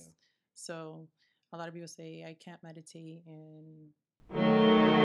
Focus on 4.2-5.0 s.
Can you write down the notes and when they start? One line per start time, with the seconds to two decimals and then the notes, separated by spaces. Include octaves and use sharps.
4.32 D#3 F#3 A3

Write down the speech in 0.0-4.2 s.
Yeah. So a lot of people say I can't meditate and